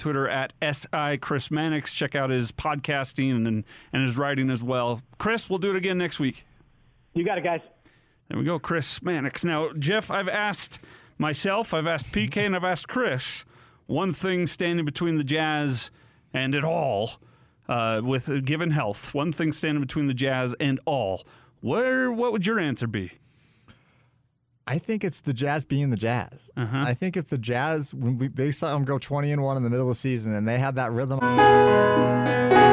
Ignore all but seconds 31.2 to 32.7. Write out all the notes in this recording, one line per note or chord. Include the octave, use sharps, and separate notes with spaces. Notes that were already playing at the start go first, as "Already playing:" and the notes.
Already playing: B2 B3 B4
B2 G#4
G#3
B2
B3
F#4
B2 G#4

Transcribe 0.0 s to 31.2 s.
Twitter at SI Chris Mannix. Check out his podcasting and, and his writing as well. Chris, we'll do it again next week. You got it, guys. There we go, Chris Mannix. Now, Jeff, I've asked myself, I've asked PK, and I've asked Chris one thing standing between the Jazz and it all uh, with given health, one thing standing between the Jazz and all. Where what would your answer be? I think it's the Jazz being the Jazz. Uh-huh. I think if the Jazz, when we, they saw them go 20 and 1 in the middle of the season and they had that rhythm